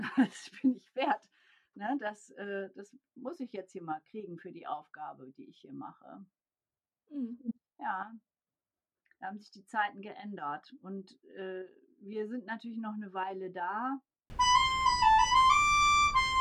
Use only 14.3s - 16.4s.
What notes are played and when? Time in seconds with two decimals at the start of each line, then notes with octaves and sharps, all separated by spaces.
14.39 B5
14.55 C6
14.86 B5
15.02 A5
15.19 B5
15.34 C6
15.50 D6
16.14 C6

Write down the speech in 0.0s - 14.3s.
das bin ich wert. Ne, das, äh, das muss ich jetzt hier mal kriegen für die Aufgabe, die ich hier mache. Mhm. Ja, da haben sich die Zeiten geändert. Und äh, wir sind natürlich noch eine Weile da.